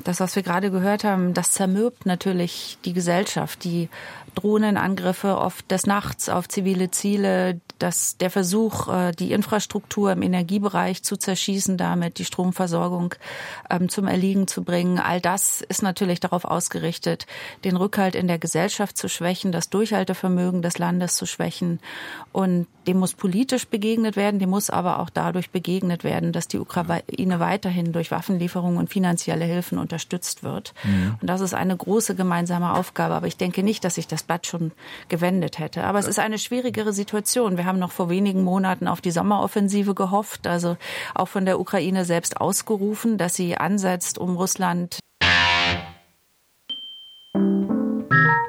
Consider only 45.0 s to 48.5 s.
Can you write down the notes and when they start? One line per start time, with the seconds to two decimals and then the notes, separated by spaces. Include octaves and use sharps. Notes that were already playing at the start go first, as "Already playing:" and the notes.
45.23 F2
46.69 G7
47.35 G3 D4 E4
47.69 A3 C4 D4
48.11 C3 D#3 E6 G#6 A#6
48.25 A#4 A#5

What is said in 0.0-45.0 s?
das, was wir gerade gehört haben, das zermürbt natürlich die Gesellschaft. Die Drohnenangriffe oft des Nachts auf zivile Ziele, dass der Versuch, äh, die Infrastruktur im Energiebereich zu zerschießen, damit die Stromversorgung ähm, zum Erliegen zu bringen, all das ist natürlich darauf ausgerichtet, den Rückhalt in der Gesellschaft zu schwächen, das Durchhaltevermögen des Landes zu schwächen. Und dem muss politisch begegnet werden, dem muss aber auch dadurch begegnet werden, dass die Ukraine weiterhin durch Waffenlieferungen und finanzielle Hilfen unterstützt wird. Mhm. Und das ist eine große gemeinsame Aufgabe. Aber ich denke nicht, dass sich das Blatt schon gewendet hätte. Aber es ist eine schwierigere Situation. Wir haben noch vor wenigen Monaten auf die Sommeroffensive gehofft, also auch von der Ukraine selbst ausgerufen, dass sie ansetzt, um Russland